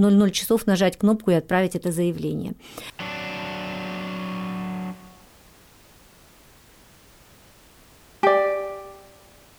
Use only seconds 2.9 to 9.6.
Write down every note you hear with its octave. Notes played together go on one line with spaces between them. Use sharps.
F#3 D4
G4 D5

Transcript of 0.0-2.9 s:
00 часов нажать кнопку и отправить это заявление.